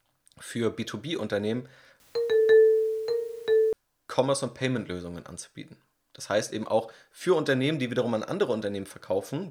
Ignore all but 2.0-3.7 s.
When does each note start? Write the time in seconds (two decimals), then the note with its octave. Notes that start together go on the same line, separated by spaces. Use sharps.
2.15 A#4
2.30 A4
2.49 A4
3.08 A#4
3.48 A4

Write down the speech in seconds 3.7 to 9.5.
Commerce- und Payment-Lösungen anzubieten. Das heißt eben auch für Unternehmen, die wiederum an andere Unternehmen verkaufen.